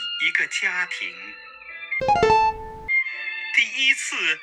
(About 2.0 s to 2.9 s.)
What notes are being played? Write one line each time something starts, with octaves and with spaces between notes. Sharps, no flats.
C5
G#5
F5
A4
A5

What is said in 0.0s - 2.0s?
一个家庭，